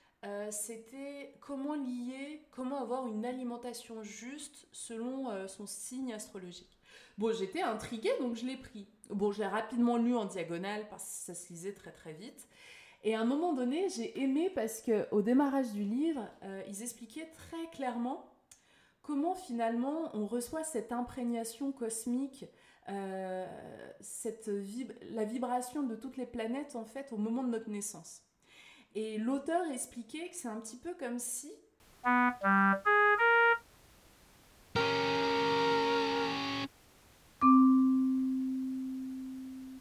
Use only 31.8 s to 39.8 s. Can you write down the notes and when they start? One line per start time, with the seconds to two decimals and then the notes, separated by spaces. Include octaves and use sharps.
32.05 B3
32.43 G3
32.85 G#4
33.18 A#4
34.76 C#4 G4 A#4
37.41 C4 D6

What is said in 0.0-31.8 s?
euh, c'était comment lier, comment avoir une alimentation juste selon euh, son signe astrologique. Bon, j'étais intriguée, donc je l'ai pris. Bon, je l'ai rapidement lu en diagonale parce que ça se lisait très très vite. Et à un moment donné, j'ai aimé parce que au démarrage du livre, euh, ils expliquaient très clairement comment finalement on reçoit cette imprégnation cosmique, cette la vibration de toutes les planètes en fait au moment de notre naissance. Et l'auteur expliquait que c'est un petit peu comme si